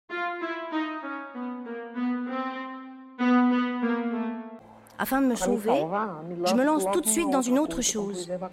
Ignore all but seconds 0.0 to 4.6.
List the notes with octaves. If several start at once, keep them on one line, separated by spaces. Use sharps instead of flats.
F4
E4
D#4
C#4
B3
A#3
B3
C4
B3
B3
A#3
A3